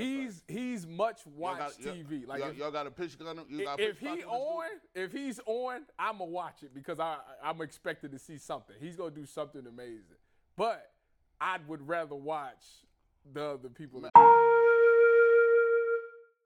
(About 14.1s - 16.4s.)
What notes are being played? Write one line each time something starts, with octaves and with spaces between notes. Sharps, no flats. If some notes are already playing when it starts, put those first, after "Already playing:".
A#4 A#5